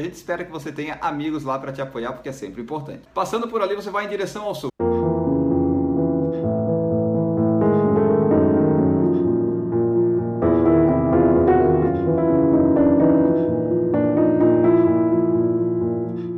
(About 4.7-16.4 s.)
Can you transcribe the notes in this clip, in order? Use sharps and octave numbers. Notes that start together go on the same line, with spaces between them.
F2 A#3
E3
C#3
F2
F2
E3
E3
A2
E3
A2
E3
A2
D#3 G#3
F#2
A3
D#3
F#2 D#4
D#3
F#2
F3
A#2
F3
A#2
F3
A#2
E2 E4
D#3 E4
C3 E4
E2 F4
E2
F#4
D#3
F#2 F4
E3
E4
C#3
F#2 D#4
F#2 D4
E3 D#4
F3
A#2
F3
A#2 D4
F3 D#4
A#2 D#4
F3 E4
A#2
F3
A#2
F3
A#2
F3